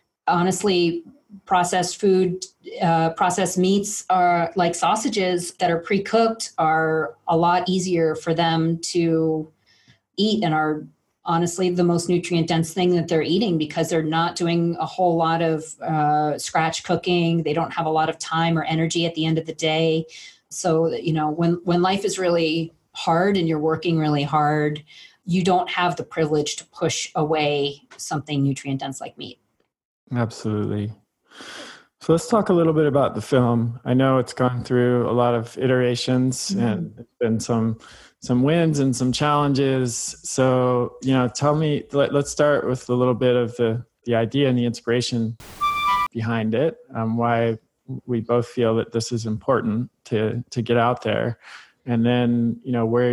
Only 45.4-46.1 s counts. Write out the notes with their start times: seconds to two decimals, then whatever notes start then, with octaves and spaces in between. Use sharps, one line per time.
45.61 D6
45.74 D6
45.87 B5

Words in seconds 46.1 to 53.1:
behind it. Um, why we both feel that this is important to to get out there and then you know where